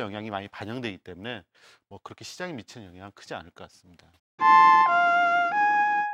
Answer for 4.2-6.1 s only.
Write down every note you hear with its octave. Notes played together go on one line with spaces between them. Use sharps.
A5 C6
F5
G#5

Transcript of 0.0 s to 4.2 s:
영향이 많이 반영되기 때문에 뭐 그렇게 시장에 미치는 영향은 크지 않을 것 같습니다.